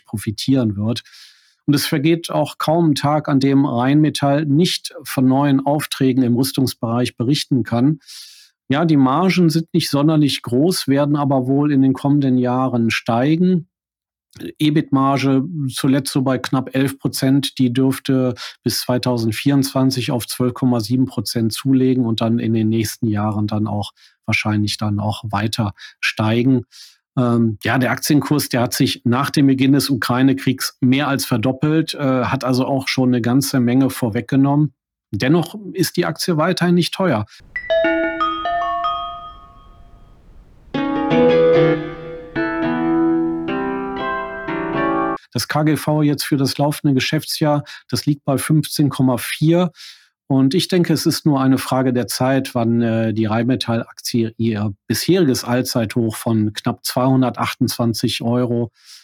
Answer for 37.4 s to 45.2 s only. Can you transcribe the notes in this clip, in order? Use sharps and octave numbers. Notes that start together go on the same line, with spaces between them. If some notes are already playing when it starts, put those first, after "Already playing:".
B6
E5
E4
E4
D#6
F5
C#6
D#6
C#4 D#4
A#4
E3 B3 C#5 D6
G#4 B4 G#5 D6
D#3 F4 D6
E4 A4 B4
E3 B3 E4
G3 C4
C5 E5 B5
E3 F#3 G3 D4
A3 C#4 G4 D5